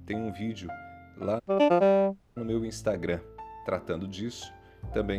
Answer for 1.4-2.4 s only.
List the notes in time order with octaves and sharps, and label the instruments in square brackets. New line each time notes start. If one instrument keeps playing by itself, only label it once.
[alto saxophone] G3
D4
F3
G3